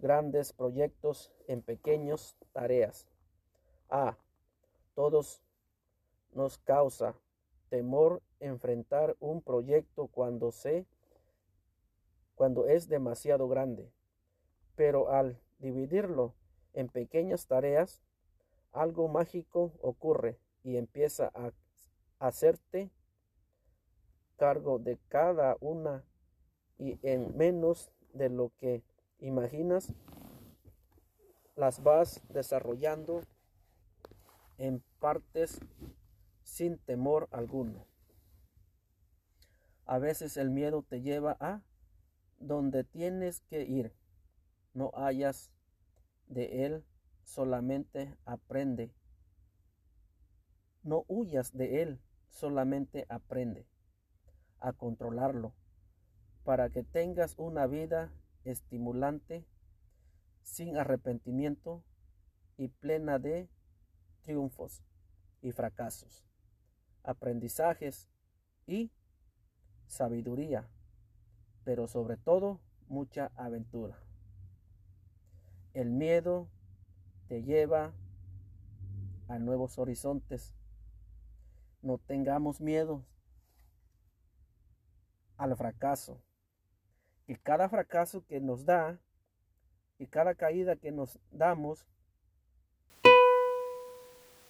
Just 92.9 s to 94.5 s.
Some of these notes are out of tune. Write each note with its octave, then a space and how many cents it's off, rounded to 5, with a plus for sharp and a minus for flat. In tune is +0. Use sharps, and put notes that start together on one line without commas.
B4 +10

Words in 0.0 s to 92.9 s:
grandes proyectos en pequeñas tareas. A. Todos nos causa temor enfrentar un proyecto cuando se cuando es demasiado grande. Pero al dividirlo en pequeñas tareas, algo mágico ocurre y empieza a hacerte cargo de cada una y en menos de lo que imaginas las vas desarrollando en partes sin temor alguno. A veces el miedo te lleva a donde tienes que ir. No hayas de él, solamente aprende. No huyas de él, solamente aprende a controlarlo para que tengas una vida estimulante, sin arrepentimiento y plena de triunfos y fracasos, aprendizajes y sabiduría pero sobre todo mucha aventura. El miedo te lleva a nuevos horizontes. No tengamos miedo al fracaso. Y cada fracaso que nos da y cada caída que nos damos